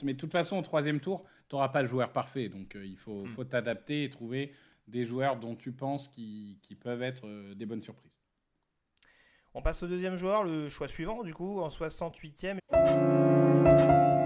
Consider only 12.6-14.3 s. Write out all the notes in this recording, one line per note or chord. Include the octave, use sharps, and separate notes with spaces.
D3 F3 C#4 E5
E5
F5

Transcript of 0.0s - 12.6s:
Mais de toute façon, au troisième tour, tu n'auras pas le joueur parfait. Donc, euh, il faut, hmm. faut t'adapter et trouver des joueurs dont tu penses qui, qui peuvent être euh, des bonnes surprises. On passe au deuxième joueur, le choix suivant, du coup, en 68e.